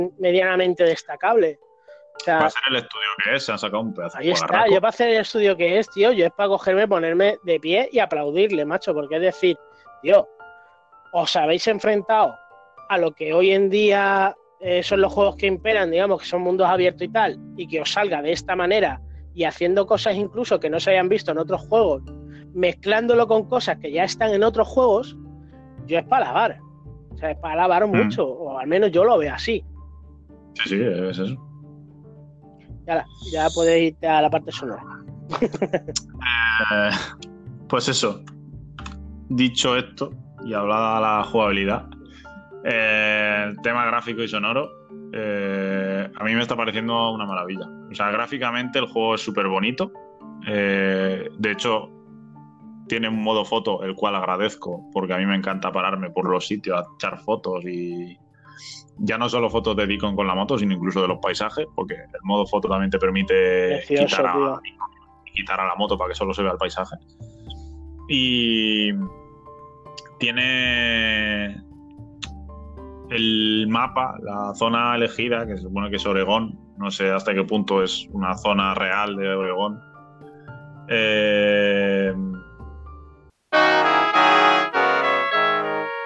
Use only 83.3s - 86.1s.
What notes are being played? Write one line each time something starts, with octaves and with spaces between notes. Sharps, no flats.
F#2 D#3 A#3 D#4 F#4
E4 G#4
D#3 F#3 A#3 E4 G#4
F#2 C#3 G#3 B3 F#4 A#4
C#5 E5
G#2 D#3 G#3 C#5 E5
A#4 C#5